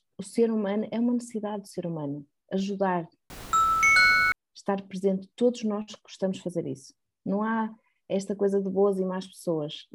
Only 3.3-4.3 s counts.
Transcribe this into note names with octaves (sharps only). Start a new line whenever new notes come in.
E6
C#7
F#6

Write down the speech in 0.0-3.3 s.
o ser humano, é uma necessidade do ser humano. Ajudar,